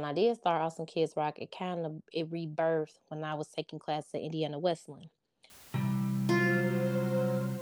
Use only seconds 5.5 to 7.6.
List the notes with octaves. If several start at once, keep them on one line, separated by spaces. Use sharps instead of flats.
C3 E3 G3
F#3 F4 C5 F6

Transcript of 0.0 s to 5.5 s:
i did start awesome kids rock it kind of it rebirthed when i was taking class at Indiana Wesleyan